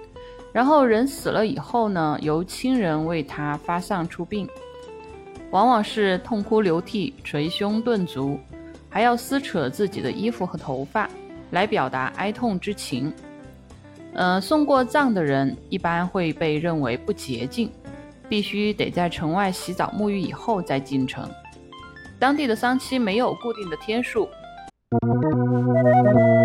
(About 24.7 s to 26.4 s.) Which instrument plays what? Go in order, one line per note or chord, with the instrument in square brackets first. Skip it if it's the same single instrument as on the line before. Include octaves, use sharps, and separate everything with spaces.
[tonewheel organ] A#2 A#3
A#2 A#3
B2 B3
D#3 D#4
B2 B3
[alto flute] E5
D#5
F#5
[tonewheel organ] G#3 [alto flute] D#5
[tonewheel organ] A#2 A#3 [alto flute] E5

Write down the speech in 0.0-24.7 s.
然后人死了以后呢，由亲人为他发丧出殡，往往是痛哭流涕、捶胸顿足，还要撕扯自己的衣服和头发，来表达哀痛之情。呃，送过葬的人一般会被认为不洁净，必须得在城外洗澡沐浴以后再进城。当地的丧期没有固定的天数，